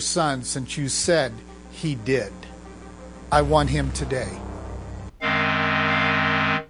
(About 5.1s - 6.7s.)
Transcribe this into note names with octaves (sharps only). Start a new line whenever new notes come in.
F#2 D#3 G#3 C4 F5
F5